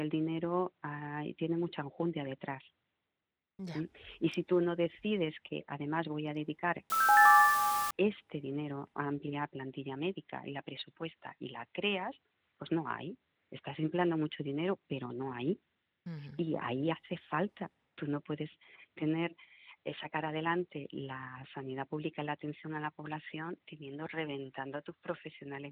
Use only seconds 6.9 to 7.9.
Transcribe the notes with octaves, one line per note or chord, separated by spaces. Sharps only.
E6
G6
G#5
A6
D6